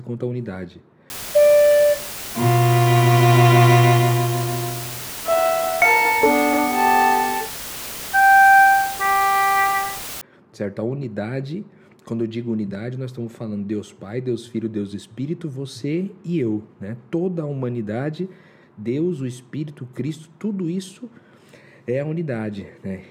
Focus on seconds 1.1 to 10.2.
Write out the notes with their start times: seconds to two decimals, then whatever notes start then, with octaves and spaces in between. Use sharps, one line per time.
1.35 D5
2.38 B2 F4
5.27 E5 F#5
5.82 A#4 F5 A5 C#7
6.23 B3 D4 A4
6.71 G4 A5
8.14 G5
9.00 G4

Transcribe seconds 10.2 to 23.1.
certo? A unidade quando eu digo unidade, nós estamos falando Deus Pai, Deus Filho, Deus Espírito, você e eu, né? Toda a humanidade, Deus, o Espírito, Cristo, tudo isso é a unidade, né?